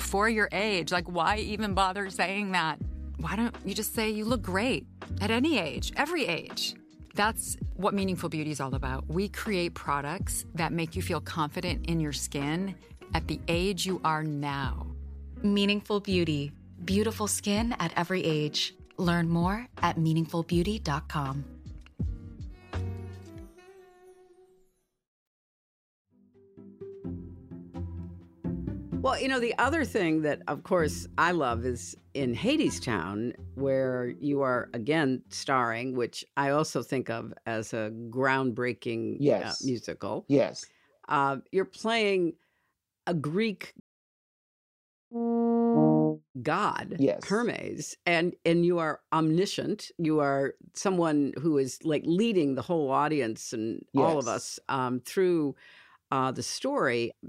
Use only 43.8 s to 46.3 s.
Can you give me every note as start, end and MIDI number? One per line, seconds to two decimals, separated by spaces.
45.14 46.11 58
45.75 46.10 51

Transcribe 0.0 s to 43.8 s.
for your age. Like, why even bother saying that? Why don't you just say you look great at any age, every age? That's what Meaningful Beauty is all about. We create products that make you feel confident in your skin at the age you are now. Meaningful Beauty. Beautiful skin at every age. Learn more at meaningfulbeauty.com. Well, you know, the other thing that, of course, I love is in Hadestown, where you are again starring, which I also think of as a groundbreaking Yes. uh, musical. Yes. Uh, you're playing a Greek